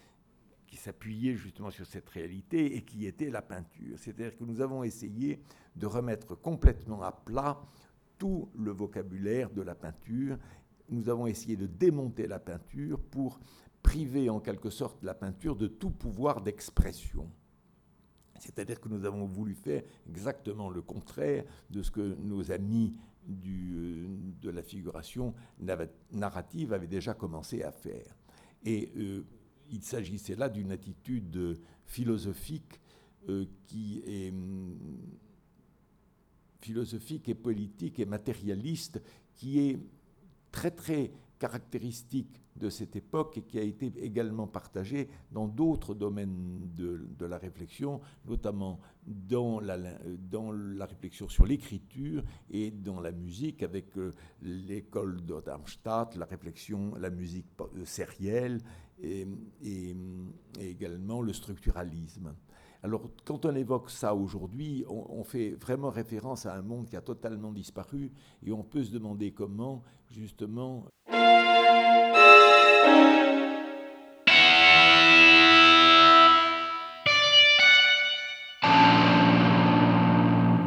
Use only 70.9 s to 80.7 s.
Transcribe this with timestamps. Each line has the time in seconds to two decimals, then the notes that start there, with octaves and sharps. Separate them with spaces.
71.10 A#3 F4 F5
72.13 F4 G#4 D5 E6 A#6
72.83 C#4 D#4 G4
74.28 E4 F#5
77.06 D5
77.60 F#5
78.64 A#2 F3 C#4 D4 D5 A5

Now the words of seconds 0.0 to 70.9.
qui s'appuyait justement sur cette réalité et qui était la peinture. C'est-à-dire que nous avons essayé de remettre complètement à plat tout le vocabulaire de la peinture. Nous avons essayé de démonter la peinture pour priver en quelque sorte la peinture de tout pouvoir d'expression. C'est-à-dire que nous avons voulu faire exactement le contraire de ce que nos amis du, euh, de la figuration narrative avaient déjà commencé à faire. Et euh, il s'agissait là d'une attitude philosophique euh, qui est hum, philosophique et politique et matérialiste qui est très très caractéristique de cette époque et qui a été également partagé dans d'autres domaines de, la réflexion, notamment dans la, dans la réflexion sur l'écriture et dans la musique avec euh, l'école de Darmstadt, la réflexion, la musique euh, sérielle et, et également le structuralisme. Alors, quand on évoque ça aujourd'hui, on, fait vraiment référence à un monde qui a totalement disparu et on peut se demander comment, justement,